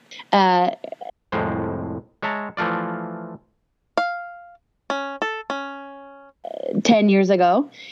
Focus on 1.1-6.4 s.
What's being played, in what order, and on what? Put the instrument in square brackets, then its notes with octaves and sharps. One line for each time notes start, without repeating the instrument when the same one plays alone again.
[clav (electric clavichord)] C2 F2 A2 G#3 C5
G#3 C#5 E5 A5 A#5
E3 F3 A3 F4 D5
[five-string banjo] F5
C#4
A4
C#4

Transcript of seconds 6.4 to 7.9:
ten years ago,